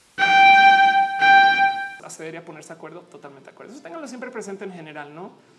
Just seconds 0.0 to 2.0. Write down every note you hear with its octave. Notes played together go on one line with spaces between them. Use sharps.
G5
G5